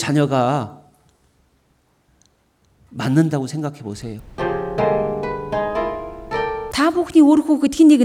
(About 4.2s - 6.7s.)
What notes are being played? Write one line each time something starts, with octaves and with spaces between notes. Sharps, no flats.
C#3 F3 G4
D3 G3 G#3 A#3
B4
G#3 D#4 G#4
E4 F4 A#4
A4 A#4 D5 G5